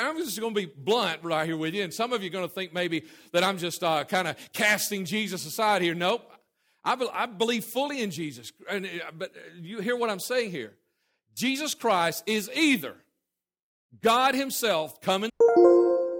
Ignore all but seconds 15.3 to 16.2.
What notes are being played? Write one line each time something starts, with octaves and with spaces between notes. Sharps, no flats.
A#4
F5
F4
C5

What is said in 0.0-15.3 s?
I'm just going to be blunt right here with you. And some of you are going to think maybe that I'm just uh, kind of casting Jesus aside here. Nope. I, be, I believe fully in Jesus. And, uh, but you hear what I'm saying here. Jesus Christ is either God Himself come in